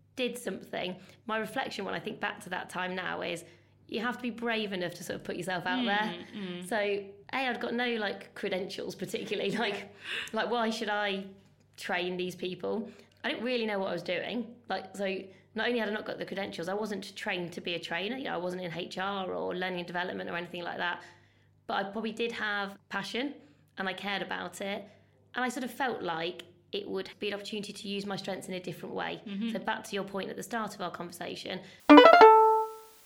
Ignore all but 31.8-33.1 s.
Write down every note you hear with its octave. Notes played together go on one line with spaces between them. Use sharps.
D4
B4
E5
F5
A4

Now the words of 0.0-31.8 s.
did something. My reflection when I think back to that time now is you have to be brave enough to sort of put yourself out mm, there. Mm. So, A, I'd got no like credentials particularly. Like like why should I train these people? I didn't really know what I was doing. Like, so not only had I not got the credentials, I wasn't trained to be a trainer. You know, I wasn't in HR or learning and development or anything like that. But I probably did have passion and I cared about it. And I sort of felt like it would be an opportunity to use my strengths in a different way. Mm-hmm. So, back to your point at the start of our conversation,